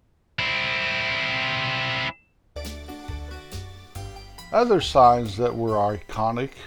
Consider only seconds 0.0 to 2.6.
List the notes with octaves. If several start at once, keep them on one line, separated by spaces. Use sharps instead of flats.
C4 E4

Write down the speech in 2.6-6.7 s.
Other signs that were iconic